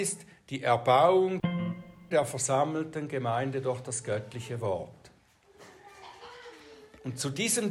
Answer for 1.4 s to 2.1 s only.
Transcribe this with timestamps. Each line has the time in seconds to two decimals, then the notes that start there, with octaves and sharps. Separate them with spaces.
1.44 F3 C5
1.59 A2